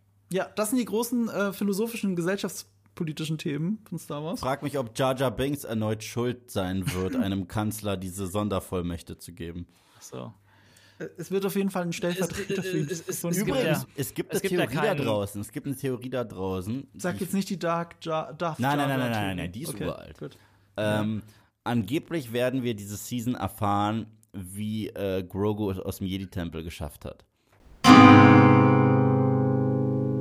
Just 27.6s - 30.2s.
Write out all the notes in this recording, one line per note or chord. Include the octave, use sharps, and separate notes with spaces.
G#2 C3 B3 C4